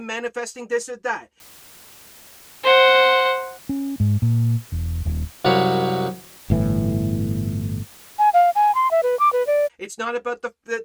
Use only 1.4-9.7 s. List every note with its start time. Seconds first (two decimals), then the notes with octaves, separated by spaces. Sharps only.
2.64 C5 F#5
3.69 C#4
4.00 G#2
4.22 A#2
4.72 E1
5.05 D#1
5.45 C2 F#2 F#3 C#5 F5 B5
6.50 G1 A2 E3
8.19 G#5
8.34 F5
8.55 G#5
8.75 C6
8.91 E5
9.03 B4
9.19 D6
9.33 B4
9.47 D5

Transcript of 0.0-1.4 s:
manifesting this or that.